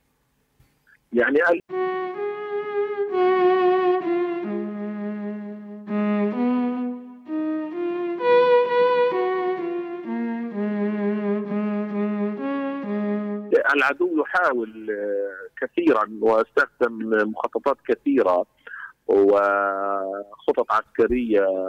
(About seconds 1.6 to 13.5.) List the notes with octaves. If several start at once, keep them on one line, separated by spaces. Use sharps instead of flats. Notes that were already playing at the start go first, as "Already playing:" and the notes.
F#4
G#4
F#4
F4
G#3
G#3
B3
D#4
F4
B4
B4
F#4
F4
A#3
G#3
G#3
G#3
C#4
G#3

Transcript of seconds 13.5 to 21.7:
العدو يحاول كثيرا واستخدم مخططات كثيرة. وخطط عسكرية